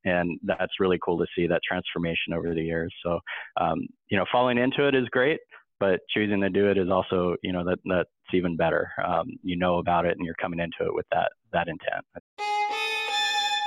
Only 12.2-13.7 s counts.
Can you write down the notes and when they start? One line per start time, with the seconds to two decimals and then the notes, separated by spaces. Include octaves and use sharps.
12.39 G#4
12.71 A4 D#6
13.10 G#5 A6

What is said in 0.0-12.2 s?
And that's really cool to see that transformation over the years. So, um, you know, falling into it is great but choosing to do it is also you know that that's even better. Um, you know about it and you're coming into it with that that intent i